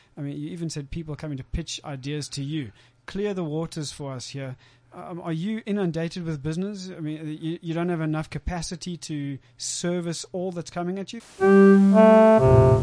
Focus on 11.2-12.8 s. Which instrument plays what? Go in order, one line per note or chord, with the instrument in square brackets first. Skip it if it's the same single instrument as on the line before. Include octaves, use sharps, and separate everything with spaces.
[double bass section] G3 [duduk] G4
[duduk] A3
[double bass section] A#1 F2 A2 [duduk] C3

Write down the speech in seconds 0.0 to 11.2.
I mean, you even said people coming to pitch ideas to you. Clear the waters for us here. Um, are you inundated with business? I mean, you, you don't have enough capacity to service all that's coming at you.